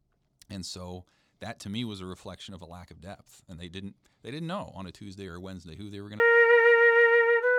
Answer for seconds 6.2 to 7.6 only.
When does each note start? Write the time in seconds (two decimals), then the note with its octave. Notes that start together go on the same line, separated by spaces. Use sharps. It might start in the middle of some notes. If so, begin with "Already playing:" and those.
Already playing: A#4
7.41 B4